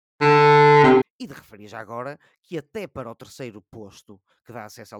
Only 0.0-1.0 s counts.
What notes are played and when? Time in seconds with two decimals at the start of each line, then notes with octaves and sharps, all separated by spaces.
0.21 D3
0.83 C3